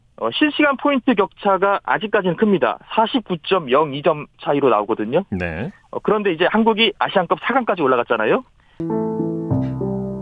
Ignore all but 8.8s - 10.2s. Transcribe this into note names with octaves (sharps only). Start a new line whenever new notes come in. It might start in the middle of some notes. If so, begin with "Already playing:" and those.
Already playing: E3
A3
E3
C2
G3